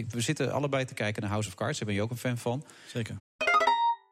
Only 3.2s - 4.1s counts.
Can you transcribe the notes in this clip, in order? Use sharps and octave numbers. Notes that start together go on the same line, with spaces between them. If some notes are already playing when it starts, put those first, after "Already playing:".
D#5
F5
D#6
E5
A#5